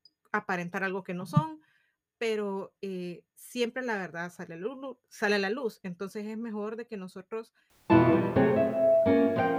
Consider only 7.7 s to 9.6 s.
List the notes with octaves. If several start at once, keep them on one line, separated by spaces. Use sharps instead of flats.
F2 B2 E3 E4 F4 A5
F3 G3 D#4
C3 F#3 A3 C4 G#4 C#5
E5
A#3 C#4 F4 A#4
F3 A#4 C5 F5 G5